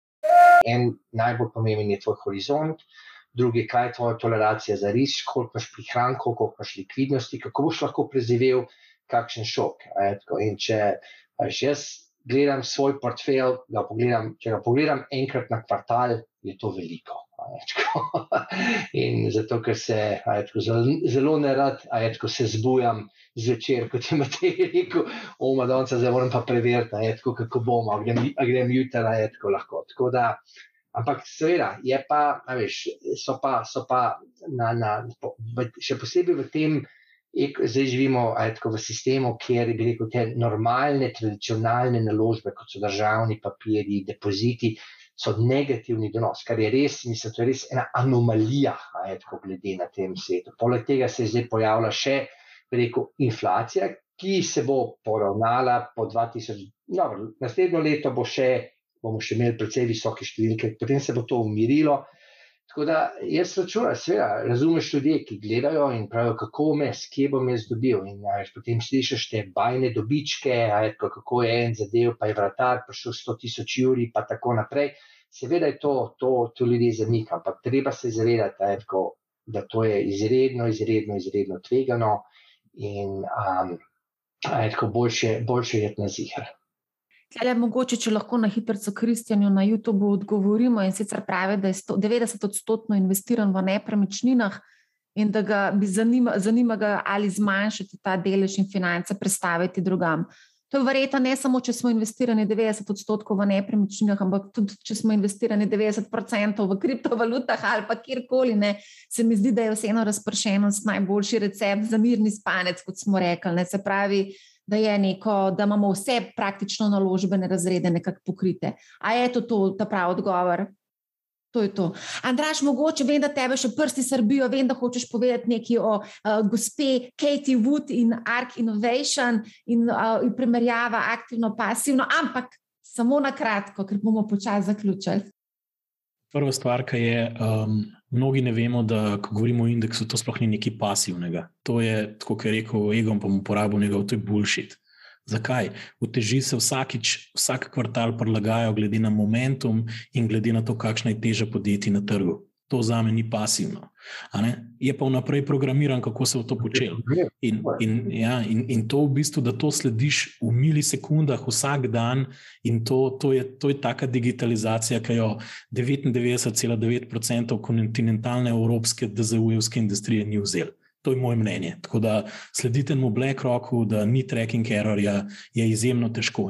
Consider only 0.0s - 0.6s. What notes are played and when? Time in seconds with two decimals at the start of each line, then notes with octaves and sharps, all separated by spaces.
0.24 D#5
0.29 F5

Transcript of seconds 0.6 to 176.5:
En najbolj pomemben je tvoj horizont, drugi, kaj je tvoja toleracija za risk, koliko imaš prihrankov, koliko imaš likvidnosti, kako boš lahko preživel kakšen šok. In če veš, jaz gledam svoj portfelj, ga pogledam, če ga pogledam enkrat na kvartal, je to veliko. In zato, ker se aječko, zelo, ne rad, aječko, se zbujam zvečer, kot je Matej rekel, o Madonca, zdaj moram pa preveriti, aječko, kako bomo, a grem, grem jutra, aječko, lahko. Tako da, ampak seveda, je pa, veš, so pa, so pa na, na, še posebej v tem, zdaj živimo tako, v sistemu, kjer bi rekel, te normalne, tradicionalne naložbe, kot so državni papiri, depoziti, so negativni donos, kar je res, mislim, to je res ena anomalija, tako, glede na tem svetu. Poleg tega se zdaj pojavlja še, rekel, inflacija, ki se bo poravnala po 2000, dobro, naslednjo leto bo še, bomo še imeli precej visoke številke, potem se bo to umirilo. Tako da jaz računam, seveda, razumeš ljudi, ki gledajo in pravijo, kako me, kje bom jaz dobil. In ja, potem slišiš te bajne dobičke, je, kako je en zadev, pa je vratar prišel 100 tisoč juri, pa tako naprej. Seveda je to, to, to ljudi zamika, ampak treba se zavedati, je, tako, da to je izredno, izredno, izredno tvegano. In um, je tako boljše, boljše je na zihar. Tele, mogoče, če lahko na hitro Kristjanu na YouTubu odgovorimo in sicer pravi, da je 90 odstotno investiran v nepremičninah in da ga zanima, zanima ga, ali zmanjšati ta delež in finance, predstaviti drugam. To je verjetno ne samo, če smo investirani 90 odstotkov v nepremičninah, ampak tudi, če smo investirani 90 odstotkov v kriptovalutah ali pa kjerkoli. Ne, se mi zdi, da je vseeno razpršenost najboljši recept za mirni spanec, kot smo rekli. Ne, se pravi, da, neko, da imamo vse praktično naložbene razrede nekako pokrite. A je to, to ta pravi odgovor? To je to. Andraš, mogoče vem, da tebe še prsti srbijo, vem, da hočeš povedati nekaj o uh, gospe Katie Wood in Ark Innovation in, uh, in primerjava aktivno-pasivno, ampak samo na kratko, ker bomo počasi zaključili. Prva stvar, ki je, um, mnogi ne vemo, da ko govorimo o indeksu, to sploh ni nekaj pasivnega. To je, kot je rekel Egon, pa mu uporabil njegov, to je bullshit. Zakaj? Uteži se vsakič, vsak kvartal prilagajajo, glede na momentum in glede na to, kakšna je teža podjetij na trgu. To za me ni pasivno. Je pa vnaprej programiran, kako se bo to počelo. In, in, ja, in, in to v bistvu, da to slediš v milisekundah, vsak dan, in to, to, je, to je taka digitalizacija, ki jo 99,9% kontinentalne evropske, DZU-jevske industrije ni vzela. To je moje mnenje. Tako da sledite mu BlackRocku, da ni tracking errorja, je izjemno težko.